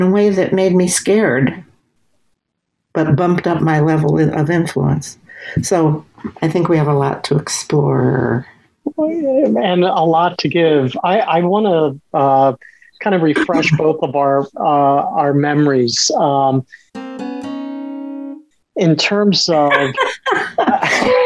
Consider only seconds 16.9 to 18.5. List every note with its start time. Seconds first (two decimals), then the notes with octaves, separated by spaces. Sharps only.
16.95 A#3 C4
17.19 B3 C#4
17.43 C#4 D#4